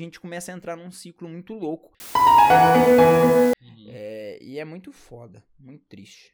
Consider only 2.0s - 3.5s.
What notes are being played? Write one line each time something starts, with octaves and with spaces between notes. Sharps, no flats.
B5
A#5
G#5
E3 F#5
B3
E3 G#5
B3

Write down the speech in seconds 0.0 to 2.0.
gente começa a entrar num ciclo muito louco.